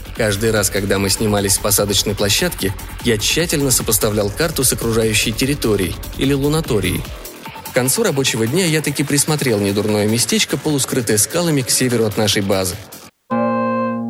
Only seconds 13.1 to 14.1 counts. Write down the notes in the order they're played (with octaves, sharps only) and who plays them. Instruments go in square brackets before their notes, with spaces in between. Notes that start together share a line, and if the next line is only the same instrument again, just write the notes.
[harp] A#2 [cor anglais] C5